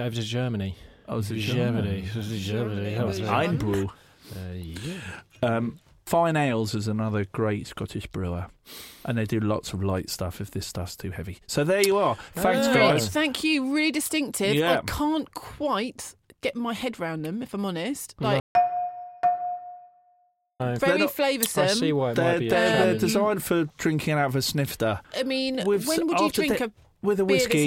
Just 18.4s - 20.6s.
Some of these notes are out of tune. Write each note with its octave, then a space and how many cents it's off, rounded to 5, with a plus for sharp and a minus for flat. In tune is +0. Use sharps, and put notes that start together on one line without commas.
F5 +40
F5 +40